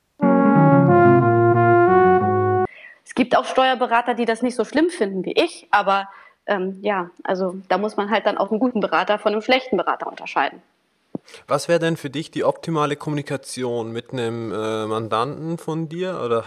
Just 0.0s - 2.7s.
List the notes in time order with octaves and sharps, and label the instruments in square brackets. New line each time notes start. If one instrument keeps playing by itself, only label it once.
[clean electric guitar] F#3 A#3 [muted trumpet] C#4
[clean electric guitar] G#3
D#3 F#3
C#3 F3
[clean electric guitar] G#2 [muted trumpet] F4
[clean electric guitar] G#2 C3
[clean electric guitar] A#2 [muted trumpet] F4
[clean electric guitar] A#2 [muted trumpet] F4
[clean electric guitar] F#2 [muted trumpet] F#4
[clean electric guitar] F#2
[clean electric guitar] G#2 [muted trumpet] F#4